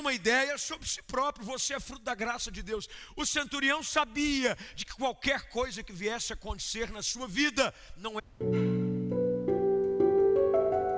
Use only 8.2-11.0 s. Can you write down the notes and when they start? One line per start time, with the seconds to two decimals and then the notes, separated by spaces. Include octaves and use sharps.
8.40 B2 F#3 B3 D4 A4
9.11 B4
9.48 G4
10.00 G4
10.18 A4
10.36 C#5
10.54 E5
10.72 F#5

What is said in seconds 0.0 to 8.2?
uma ideia sobre si próprio, você é fruto da graça de Deus. O centurião sabia de que qualquer coisa que viesse a acontecer na sua vida não